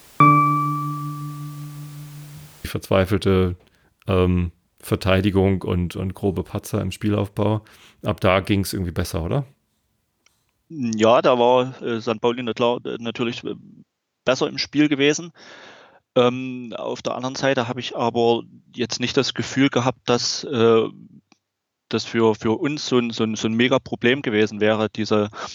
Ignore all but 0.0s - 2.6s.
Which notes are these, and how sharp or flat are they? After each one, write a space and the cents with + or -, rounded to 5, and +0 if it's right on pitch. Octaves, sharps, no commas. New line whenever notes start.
D3 +0 D6 -20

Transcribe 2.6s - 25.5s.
verzweifelte ähm, Verteidigung und, und grobe Patzer im Spielaufbau. Ab da ging es irgendwie besser, oder? Ja, da war äh, St. Pauli natürlich besser im Spiel gewesen. Ähm, auf der anderen Seite habe ich aber jetzt nicht das Gefühl gehabt, dass äh, das für, für uns so ein, so ein, so ein mega Problem gewesen wäre, dieser,